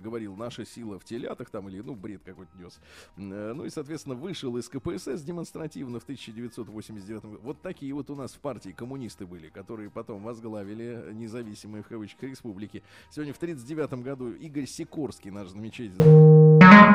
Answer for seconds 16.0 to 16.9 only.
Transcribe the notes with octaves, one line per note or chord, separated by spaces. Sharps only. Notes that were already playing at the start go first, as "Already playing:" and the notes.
Already playing: D#3
F#3
G#3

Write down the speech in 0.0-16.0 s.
говорил «наша сила в телятах» там, или, ну, бред какой-то нес. Ну и, соответственно, вышел из КПСС демонстративно в 1989 году. Вот такие вот у нас в партии коммунисты были, которые потом возглавили независимые в кавычках республики. Сегодня в 1939 году Игорь Сикорский, наш замечательный,